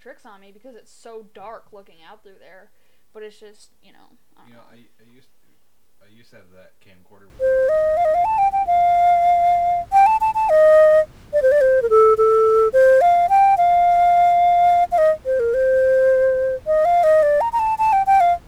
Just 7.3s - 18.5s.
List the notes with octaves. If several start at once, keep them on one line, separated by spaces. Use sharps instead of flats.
C5
D#5
F5
D#5
F5
A5
G5
G5
F5
G5
A5
A5
A5
D#5
D5
C5
D5
C5
A#4
A4
A4
C5
F5
G5
F5
F5
D#5
C5
A#4
C5
D#5
F5
D#5
D5
A#5
A#5
A5
A5
G5
G5
F5